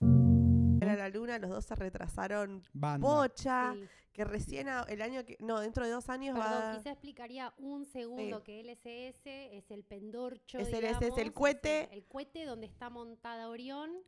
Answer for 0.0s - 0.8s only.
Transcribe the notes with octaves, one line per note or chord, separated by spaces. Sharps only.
F2 C3 F#3 A#3